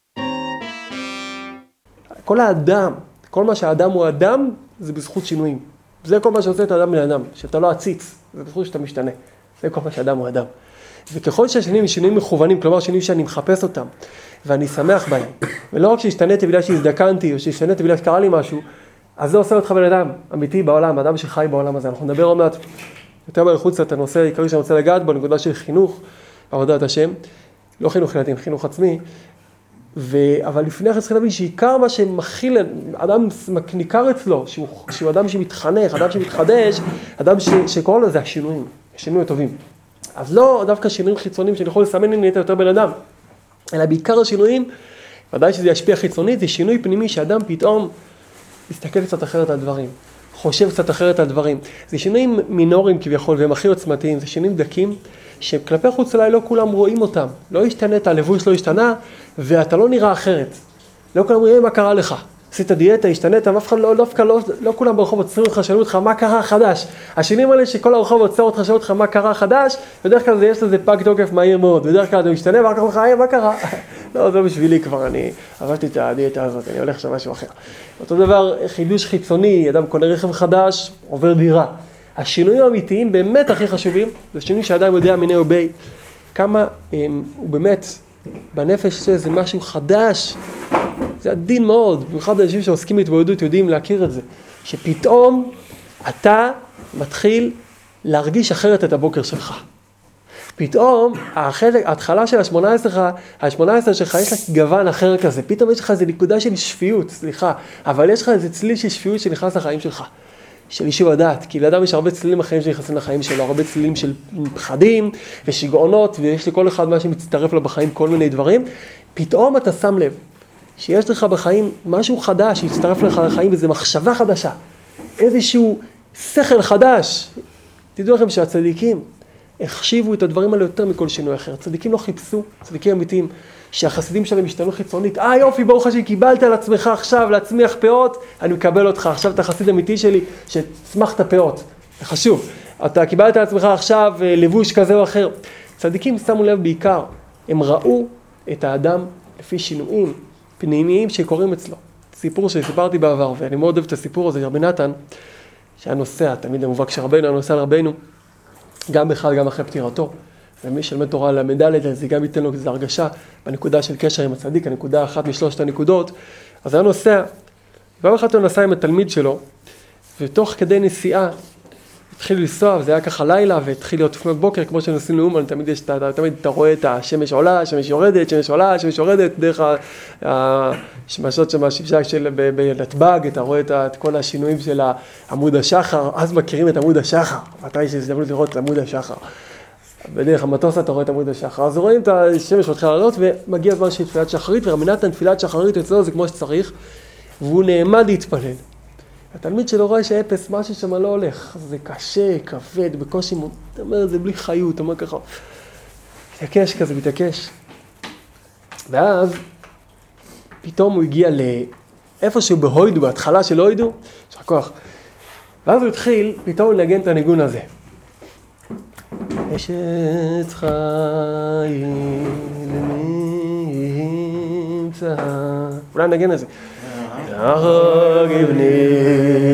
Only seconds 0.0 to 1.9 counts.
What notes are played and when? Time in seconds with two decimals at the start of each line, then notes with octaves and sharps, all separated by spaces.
0.16 D#2 C4 C#5 A#5
0.61 A#3 E4
0.90 F2 G3 C4